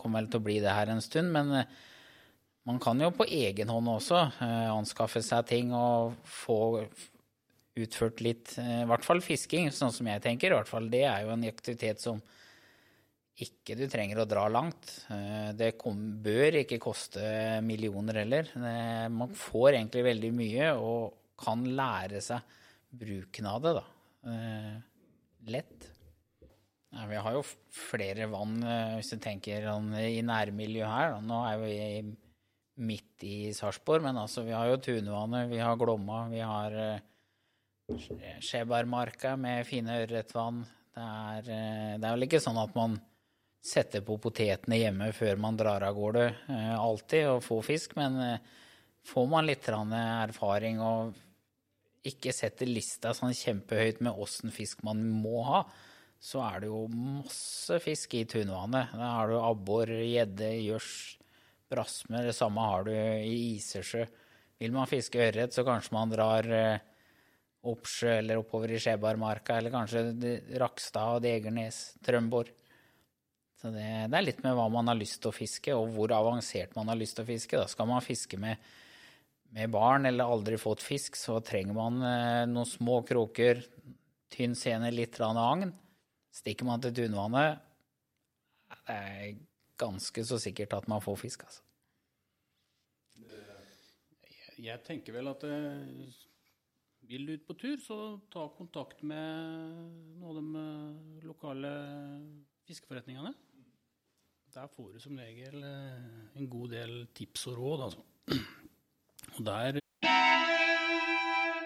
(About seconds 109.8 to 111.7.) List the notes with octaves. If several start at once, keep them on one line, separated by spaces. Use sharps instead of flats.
C4 E4 F#5 A#5
G5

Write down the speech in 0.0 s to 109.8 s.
kommer vel til å bli det her en stund. Men eh, man kan jo på egen hånd også anskaffe seg ting og få utført litt, i hvert fall fisking, sånn som jeg tenker. i hvert fall Det er jo en aktivitet som ikke du trenger å dra langt. Eh, det kom, bør ikke koste millioner heller. Eh, man får egentlig veldig mye og kan lære seg bruken av det, da. Eh, lett. Ja, vi har jo flere vann, hvis du tenker sånn, i nærmiljøet her. Nå er vi midt i Sarpsborg, men altså, vi har jo Tunvannet, vi har Glomma, vi har Skjebergmarka med fine ørretvann. Det er, det er vel ikke sånn at man setter på potetene hjemme før man drar av gårde eh, alltid og får fisk, men eh, får man litt erfaring og ikke setter lista sånn kjempehøyt med åssen fisk man må ha, så er det jo masse fisk i tunvannet. Da har du abbor, gjedde, gjørs, brasme. Det samme har du i Isersjø. Vil man fiske ørret, så kanskje man drar eh, oppsjø eller oppover i Skjebarmarka, eller kanskje Rakstad, Degernes, Trømborg. Så det, det, er litt med hva man har lyst til å fiske, og hvor avansert man har lyst til å fiske. Da skal man fiske med, med barn eller aldri fått fisk, så trenger man eh, noen små kroker, tynn sene, litt agn. Stikker man til tunvannet, det er ganske så sikkert at man får fisk, altså. Jeg tenker vel at eh, vil du ut på tur, så ta kontakt med noen av de eh, lokale fiskeforretningene. Der får du som regel eh, en god del tips og råd, altså. Og der,